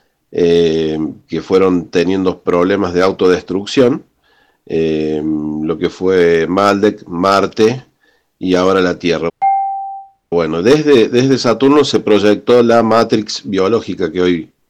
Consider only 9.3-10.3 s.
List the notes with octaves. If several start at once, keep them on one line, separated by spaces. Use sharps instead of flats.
G5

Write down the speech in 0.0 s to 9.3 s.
eh, que fueron teniendo problemas de autodestrucción, eh, lo que fue Maldek, Marte y ahora la Tierra.